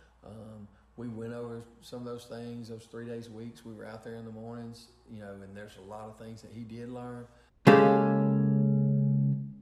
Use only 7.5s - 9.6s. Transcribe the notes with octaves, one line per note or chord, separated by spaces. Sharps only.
C#3 G#3 A#3 C#4 G4 A4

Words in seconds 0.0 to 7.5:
um, we went over some of those things. Those three days weeks, we were out there in the mornings. You know, and there's a lot of things that he did learn,